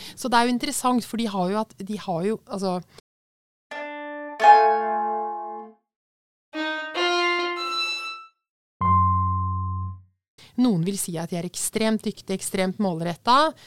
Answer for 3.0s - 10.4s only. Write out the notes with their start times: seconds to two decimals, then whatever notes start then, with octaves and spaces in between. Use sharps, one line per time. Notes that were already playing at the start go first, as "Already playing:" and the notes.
3.71 D4
4.40 A3 F4 G#5
6.54 D#4
6.94 F4
7.57 E6
8.81 F#2 C6